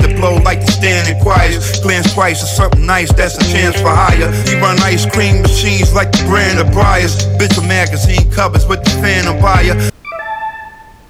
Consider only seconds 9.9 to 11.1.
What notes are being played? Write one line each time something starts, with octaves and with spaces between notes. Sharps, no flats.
D6
E5
A5